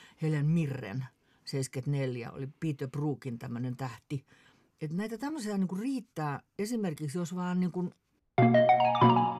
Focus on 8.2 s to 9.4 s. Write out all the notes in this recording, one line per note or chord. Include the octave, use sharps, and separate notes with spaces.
B2 A#3 F5
D#5
F#5
A#5
G#5
D6
B2 F#3 A#3 B5
A#5
G#5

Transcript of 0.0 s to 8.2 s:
Helen Mirren, 74, oli Peter Brookin tämmöinen tähti. Et näitä tämmöisiä niin kuin riittää esimerkiksi, jos vaan niin kuin